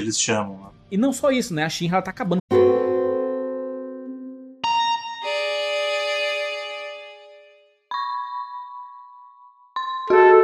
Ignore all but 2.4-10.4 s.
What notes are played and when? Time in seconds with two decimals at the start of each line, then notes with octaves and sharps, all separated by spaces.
2.51 C4 F#4 G#4 A4 B4
4.64 A#5
5.23 G#4 D5
7.91 B5 C#6
9.76 C6
10.10 F#4 G#4 A4